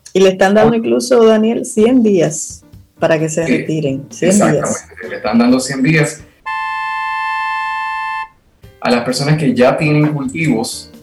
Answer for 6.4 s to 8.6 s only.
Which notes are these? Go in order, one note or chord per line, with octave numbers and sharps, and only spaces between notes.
A5 C6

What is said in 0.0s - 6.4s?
Y le están dando incluso, Daniel, 100 días para que se retiren. 100 exactamente, le están dando 100 días